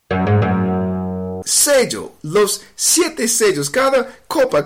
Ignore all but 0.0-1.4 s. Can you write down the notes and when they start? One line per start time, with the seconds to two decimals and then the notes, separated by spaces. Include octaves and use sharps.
0.11 F#2
0.27 G#2
0.42 F#2